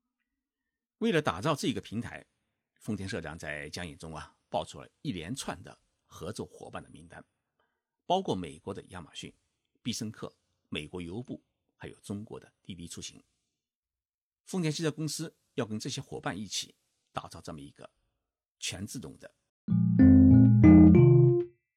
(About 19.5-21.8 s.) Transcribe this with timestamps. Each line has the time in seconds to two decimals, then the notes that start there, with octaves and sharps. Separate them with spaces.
19.68 A#2 F3 G#3
19.99 F2 D#3 G#3 C4
20.31 A#2 G#3
20.63 F2 F3 G#3 D#4
20.95 C3 D#3 F4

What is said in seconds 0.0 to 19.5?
为了打造这个平台，丰田社长在讲演中啊报出了一连串的合作伙伴的名单，包括美国的亚马逊、必胜客、美国邮布，还有中国的滴滴出行。丰田汽车公司要跟这些伙伴一起打造这么一个全自动的